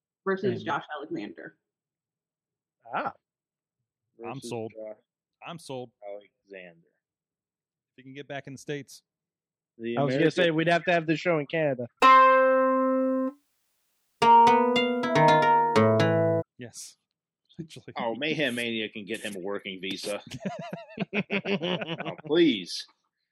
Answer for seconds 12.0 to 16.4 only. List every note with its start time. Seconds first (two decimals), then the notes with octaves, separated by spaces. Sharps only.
12.02 C4 C5
14.22 A#3
14.47 B3
14.76 F5
15.03 E4
15.15 D#3
15.28 F4
15.42 A#4
15.76 A2
16.00 E3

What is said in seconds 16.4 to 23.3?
yes. Essentially. Oh, Mayhem Mania can get him a working visa. oh, please.